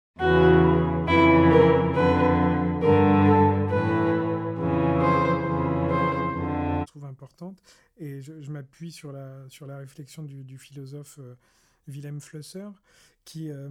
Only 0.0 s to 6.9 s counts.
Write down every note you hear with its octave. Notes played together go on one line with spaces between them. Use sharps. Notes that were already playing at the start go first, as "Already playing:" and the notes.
E2 C#3 E3 F#4
F2 C#3 E3 E4
A#4
F2 D3 B4
G2 D3 A#4
A4
A2 E3 B4
F2 C#3 E3
C5
F2 C#3 E3
C5
F2 D3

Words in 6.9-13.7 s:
trouve importante, et je, m'appuie sur la, sur la réflexion du, philosophe euh, Wilhelm Flusser, qui,